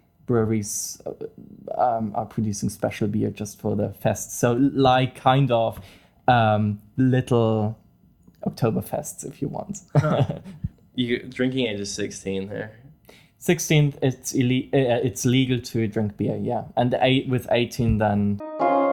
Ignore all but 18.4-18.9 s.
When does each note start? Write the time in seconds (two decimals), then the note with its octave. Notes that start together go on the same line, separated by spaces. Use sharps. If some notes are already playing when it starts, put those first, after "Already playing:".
Already playing: D#4 D#5
18.59 C#4 F4 C5